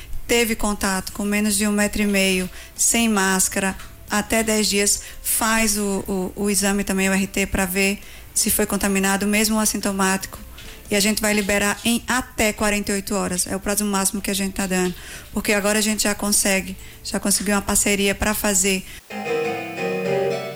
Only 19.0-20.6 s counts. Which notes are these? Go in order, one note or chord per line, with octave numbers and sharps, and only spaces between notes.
G#2 C4
D#3 B3 C4 E4
A2 F3 F#5
D#3 F#3 B3 C4
F#2 C#3 G3 A#3
D5 E5 F#5 C#6